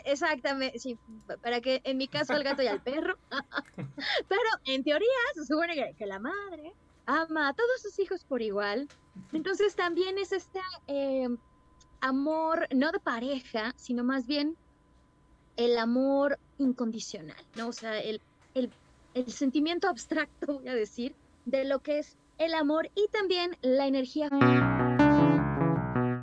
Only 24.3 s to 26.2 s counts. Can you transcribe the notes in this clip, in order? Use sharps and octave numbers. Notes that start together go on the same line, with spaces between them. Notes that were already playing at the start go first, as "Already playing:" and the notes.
Already playing: C#4
B2
B1
B2
C#2 D4
C#3 E3
C#2
C#3 E3
B1
B2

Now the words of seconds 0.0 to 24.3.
exactamente. Sí, para que en mi caso al gato y al perro. Pero en teoría se supone que, la madre ama a todos sus hijos por igual. Entonces también es este eh, amor, no de pareja, sino más bien el amor incondicional, ¿no? O sea, el, el, el sentimiento abstracto, voy a decir, de lo que es el amor y también la energía